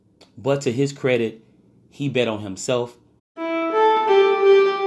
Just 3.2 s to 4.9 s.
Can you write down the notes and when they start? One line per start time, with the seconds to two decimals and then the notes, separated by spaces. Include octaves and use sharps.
3.38 E4
3.72 A4
4.08 G4
4.43 G4